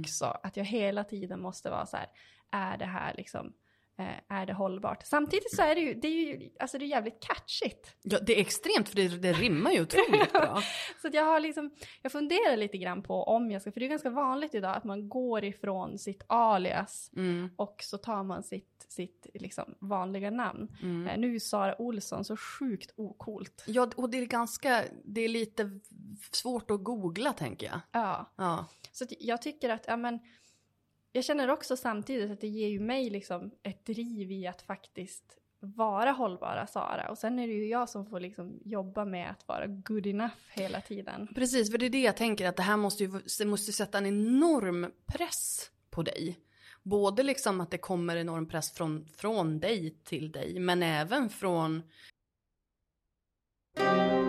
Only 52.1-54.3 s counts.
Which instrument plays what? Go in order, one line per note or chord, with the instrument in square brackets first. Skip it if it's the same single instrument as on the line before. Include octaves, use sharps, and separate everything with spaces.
[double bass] F#3 C4 [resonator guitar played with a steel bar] D#4 G4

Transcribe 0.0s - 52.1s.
också. Att jag hela tiden måste vara så här, är det här liksom, är det hållbart? Samtidigt så är det ju, det är ju, alltså det är jävligt catchigt. Ja, det är extremt för det, det rimmar ju otroligt bra. Så jag har liksom, jag funderar lite grann på om jag ska, för det är ganska vanligt idag att man går ifrån sitt alias Mm. och så tar man sitt, sitt liksom vanliga namn. Mm. Eh, nu är Sara Olsson så sjukt okult. Ja, och det är ganska, det är lite svårt att googla tänker jag. Ja. Ja, Så jag tycker att, ja men, jag känner också samtidigt att det ger ju mig liksom ett driv i att faktiskt vara hållbara Sara. Och sen är det ju jag som får liksom jobba med att vara good enough hela tiden. Precis, för det är det jag tänker att det här måste ju det måste sätta en enorm press på dig. Både liksom att det kommer enorm press från, från dig till dig, men även från